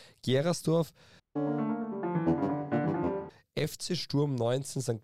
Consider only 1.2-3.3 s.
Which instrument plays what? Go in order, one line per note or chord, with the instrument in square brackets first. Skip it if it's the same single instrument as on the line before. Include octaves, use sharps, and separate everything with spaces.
[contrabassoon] D3 [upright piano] C#4
[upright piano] A#3
A3
A#3
A3
G3
F3
E3
[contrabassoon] E2 [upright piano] D3
[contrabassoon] G2 [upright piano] C#3
[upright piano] D3
[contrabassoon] A#2 [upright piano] D3
[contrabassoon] G2 [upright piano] E3
[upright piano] F3
[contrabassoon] F2
[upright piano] G3